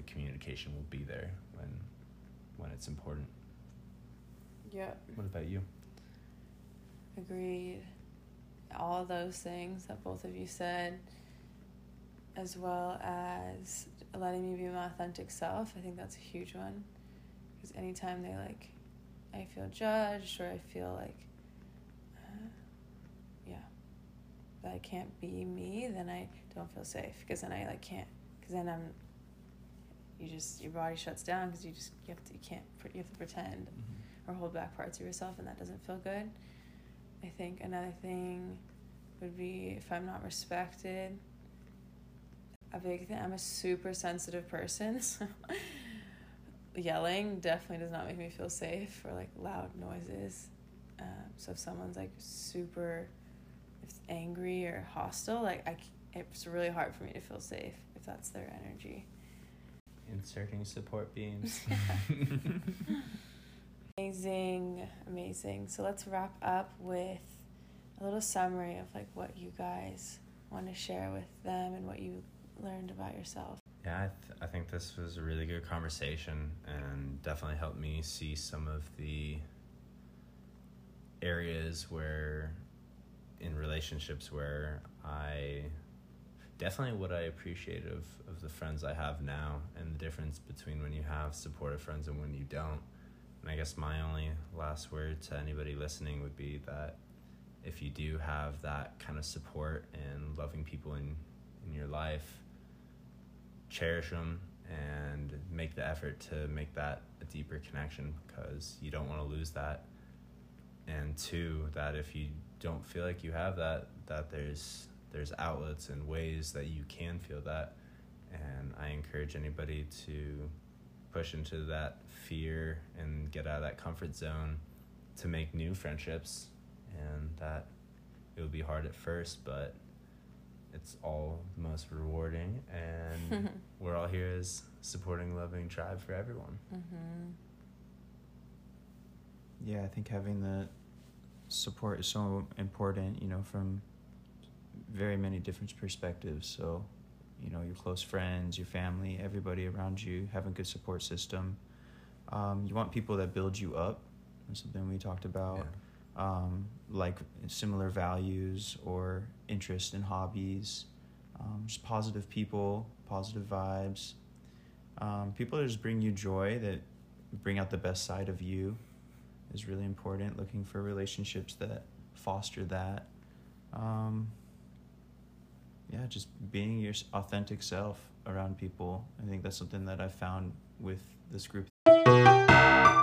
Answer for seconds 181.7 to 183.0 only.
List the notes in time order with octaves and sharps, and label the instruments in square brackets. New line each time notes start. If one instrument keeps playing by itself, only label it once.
[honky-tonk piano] E4
B2
G4
C2
D6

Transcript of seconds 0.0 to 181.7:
communication will be there when when it's important. Yeah, What about you? agreed. All those things that both of you said, as well as letting me be my authentic self, I think that's a huge one. Because anytime they like, I feel judged or I feel like, uh, yeah, that I can't be me, then I don't feel safe. Because then I like can't. Because then I'm. You just your body shuts down because you just you have to you can't you have to pretend or hold back parts of yourself and that doesn't feel good. I think another thing would be if I'm not respected. A big thing, I'm a super sensitive person, so yelling definitely does not make me feel safe or like loud noises. Um, so if someone's like super if angry or hostile, like I, it's really hard for me to feel safe if that's their energy. Inserting support beams. Amazing, amazing. So let's wrap up with a little summary of like what you guys want to share with them and what you learned about yourself. Yeah, I, th- I think this was a really good conversation and definitely helped me see some of the areas where, in relationships, where I definitely what I appreciate of, of the friends I have now and the difference between when you have supportive friends and when you don't. And I guess my only last word to anybody listening would be that if you do have that kind of support and loving people in, in your life, cherish them and make the effort to make that a deeper connection because you don't want to lose that and two that if you don't feel like you have that that there's there's outlets and ways that you can feel that. And i encourage anybody to push into that fear and get out of that comfort zone to make new friendships. And that it will be hard at first but it's all the most rewarding. And we're all here as supporting loving tribe for everyone. Mm-hmm. Yeah, I think having the support is so important, you know, from very many different perspectives. So, you know, your close friends, your family, everybody around you, having a good support system. Um, you want people that build you up. That's something we talked about. Um, like similar values or interest and hobbies. Um, just positive people, positive vibes. Um, people that just bring you joy, that bring out the best side of you is really important. Looking for relationships that foster that. Um, yeah, just being your authentic self around people. I think that's something that I found with this group